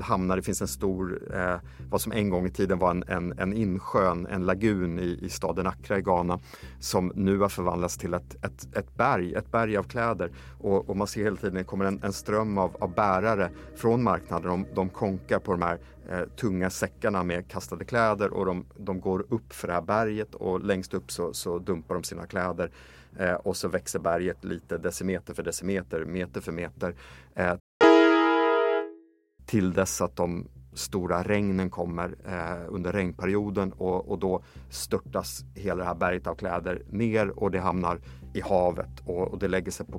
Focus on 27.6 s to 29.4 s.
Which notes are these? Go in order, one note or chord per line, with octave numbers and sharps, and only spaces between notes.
E4 G#4 A#4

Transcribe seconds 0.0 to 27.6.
hamnar, det finns en stor, eh, vad som en gång i tiden var en, en, en insjö, en lagun i, i staden Accra i Ghana som nu har förvandlats till ett, ett, ett berg, ett berg av kläder och, och man ser hela tiden det kommer en, en ström av, av bärare från marknaden. De, de konkar på de här eh, tunga säckarna med kastade kläder och de, de går upp för det här berget och längst upp så, så dumpar de sina kläder. Eh, och så växer berget lite decimeter för decimeter, meter för meter eh,